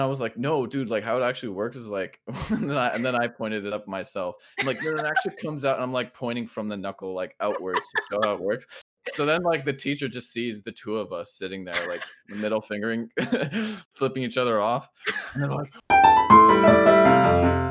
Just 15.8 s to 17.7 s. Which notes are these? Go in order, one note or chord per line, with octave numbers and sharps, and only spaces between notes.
G5
A5
B5
A2 C6
G3 B5
E5
A2 D5
G3 E5
C3 F5
F2
C3